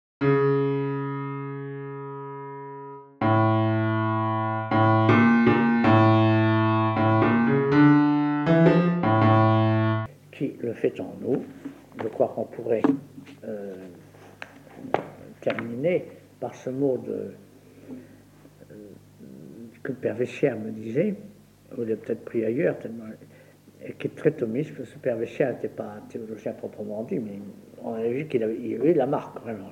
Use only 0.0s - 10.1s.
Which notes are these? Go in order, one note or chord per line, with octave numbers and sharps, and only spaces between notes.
C#3
A2
A2
A#2
A#2
A2
A2
A#2
C#3
D3
E3
F3
A2
A2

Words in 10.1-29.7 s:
qui le fait en nous. Je crois qu'on pourrait euh, terminer par ce mot de, euh, que Père Vessière me disait vous l'avez peut-être pris ailleurs, tellement, et qui est très thomiste, parce que ce père n'était pas un théologien proprement dit, mais on a vu qu'il avait, la marque, vraiment.